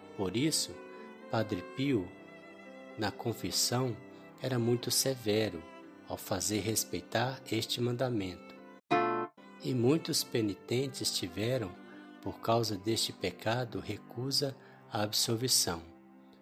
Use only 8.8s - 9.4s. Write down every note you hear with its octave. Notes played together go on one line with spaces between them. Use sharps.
B2 A3 D4 F4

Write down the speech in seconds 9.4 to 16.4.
e muitos penitentes tiveram, por causa deste pecado, recusa à absolvição,